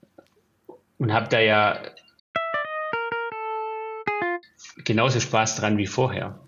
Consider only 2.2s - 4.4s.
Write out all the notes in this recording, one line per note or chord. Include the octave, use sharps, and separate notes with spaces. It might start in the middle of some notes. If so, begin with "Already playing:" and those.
E5
D5
D#5
A#4
A#4
A4
G#4
F4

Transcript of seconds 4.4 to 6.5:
genauso Spaß dran wie vorher.